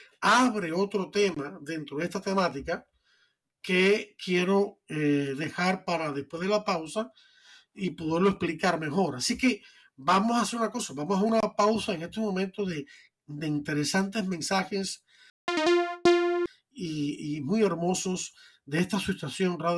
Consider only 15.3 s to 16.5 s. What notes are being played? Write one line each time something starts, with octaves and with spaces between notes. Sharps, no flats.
F4
D#4
F4
F4